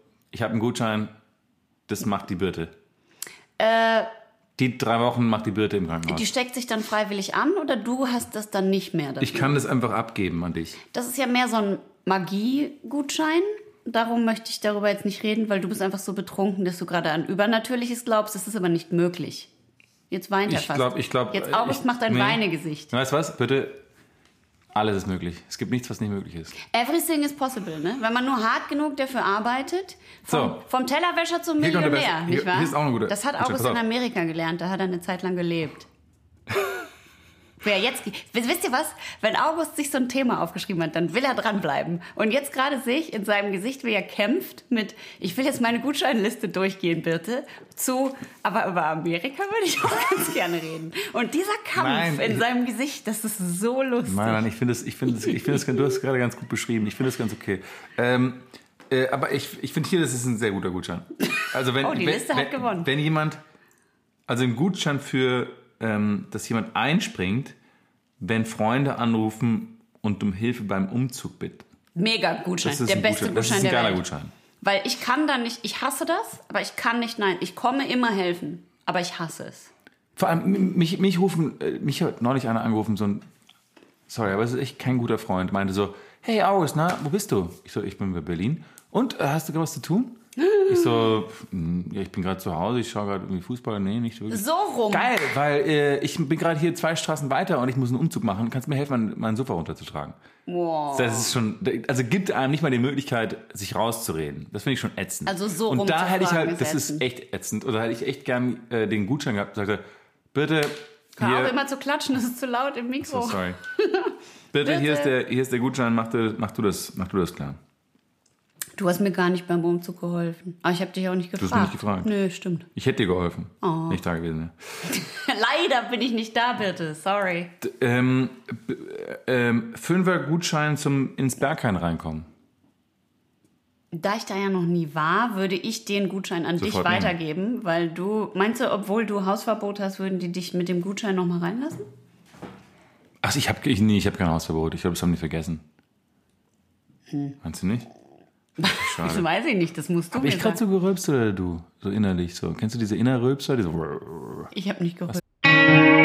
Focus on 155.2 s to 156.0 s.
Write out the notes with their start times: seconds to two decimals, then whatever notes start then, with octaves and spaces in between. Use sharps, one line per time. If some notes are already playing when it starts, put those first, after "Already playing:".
155.44 D#3 C#4
155.68 D#3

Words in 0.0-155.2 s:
ich habe einen Gutschein, das macht die Birte. Äh, Die drei Wochen macht die Birte im Krankenhaus. die steckt sich dann freiwillig an oder du hast das dann nicht mehr dafür? ich kann das einfach abgeben an dich. Das ist ja mehr so ein Magie-Gutschein. Darum möchte ich darüber jetzt nicht reden, weil du bist einfach so betrunken, dass du gerade an Übernatürliches glaubst. Das ist aber nicht möglich. Jetzt weint er Ich fast. glaube, ich glaube. Jetzt August macht ein nee. Weinegesicht. Weißt du was? Bitte, alles ist möglich. Es gibt nichts, was nicht möglich ist. Everything is possible, ne? Wenn man nur hart genug dafür arbeitet. Vom, So. vom Tellerwäscher zum Millionär, nicht wahr? hier ist auch eine gute- das hat August in Amerika gelernt. Da hat er eine Zeit lang gelebt. Wer jetzt, wisst ihr was? Wenn August sich so ein Thema aufgeschrieben hat, dann will er dranbleiben. Und jetzt gerade sehe ich in seinem Gesicht, wie er kämpft mit, ich will jetzt meine Gutscheinliste durchgehen, bitte, zu, aber über Amerika würde ich auch ganz gerne reden. Und dieser Kampf Nein, in seinem Gesicht, das ist so lustig. Nein, nein, ich finde es, ich finde es, ich finde es, du hast es gerade ganz gut beschrieben. Ich finde es ganz okay. Ähm, äh, aber ich, ich finde hier, das ist ein sehr guter Gutschein. Also wenn, Oh, die wenn, Liste hat wenn, gewonnen. wenn jemand, also ein Gutschein für, ähm, dass jemand einspringt, wenn Freunde anrufen und um Hilfe beim Umzug bitten. Mega Gutschein. Das ist der ein beste Gutschein. Das Gutschein ist ein der geiler Welt. Gutschein. Weil ich kann da nicht, ich hasse das, aber ich kann nicht, nein, ich komme immer helfen, aber ich hasse es. Vor allem, mich, mich rufen, äh, mich hat neulich einer angerufen, so ein, sorry, aber es ist echt kein guter Freund, meinte so, hey August, na, wo bist du? Ich so, ich bin bei Berlin. Und, äh, hast du was zu tun? Ich so, "Hm, ja, ich bin gerade zu Hause, ich schaue gerade irgendwie Fußball. Nee, nicht wirklich. So rum. Geil, weil äh, ich bin gerade hier zwei Straßen weiter und ich muss einen Umzug machen. Kannst du mir helfen, mein, mein Sofa runterzutragen? Wow. Das ist schon, also gibt einem nicht mal die Möglichkeit, sich rauszureden. Das finde ich schon ätzend. Also so Und da hätte ich halt, ist das ist echt ätzend. Oder hätte ich echt gern äh, den Gutschein gehabt und sagte, bitte, Hör auf immer zu klatschen, das ist zu laut im Mikro. so, sorry. bitte, hier ist der, hier ist der Gutschein, mach du, mach du das, mach du das klar. Du hast mir gar nicht beim Umzug geholfen. Aber ich habe dich auch nicht gefragt. hast mich nicht gefragt. Nö, stimmt. Ich hätte dir geholfen. Oh. Nicht da gewesen. Ja. Leider bin ich nicht da, bitte. Sorry. D- Ähm, ähm, Fünfer Gutschein zum ins Berghain reinkommen. Da ich da ja noch nie war, würde ich den Gutschein an dich Sofort nehmen. weitergeben, weil du, meinst du, obwohl du Hausverbot hast, würden die dich mit dem Gutschein nochmal reinlassen? Ach, ich habe ich, nee, ich hab kein Hausverbot. Ich glaube, das haben die vergessen. Hm. Meinst du nicht? Das Schade. weiß ich nicht, das musst du Hab mir ich gerade so gerülpst oder du? So innerlich so. Kennst du diese Innerrülpser? Diese Ich habe nicht gerülpst.